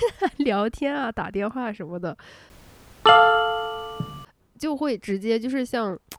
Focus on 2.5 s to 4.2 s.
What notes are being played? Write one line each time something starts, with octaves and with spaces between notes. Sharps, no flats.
A4 F5 D6 F#7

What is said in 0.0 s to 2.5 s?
聊天啊、打电话什么的，